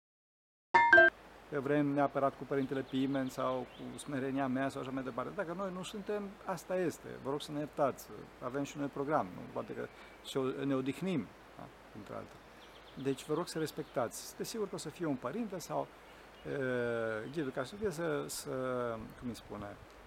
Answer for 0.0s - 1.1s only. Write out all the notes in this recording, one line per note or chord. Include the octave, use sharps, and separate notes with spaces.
A#5 A6 C7
F4 E5 G6